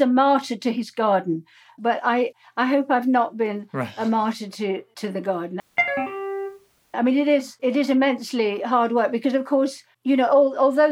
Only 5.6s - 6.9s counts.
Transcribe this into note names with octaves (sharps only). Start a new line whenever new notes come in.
F5
C#5
C4
G4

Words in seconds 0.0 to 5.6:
a martyr to his garden, but I, I hope I've not been right. a martyr to, to the garden.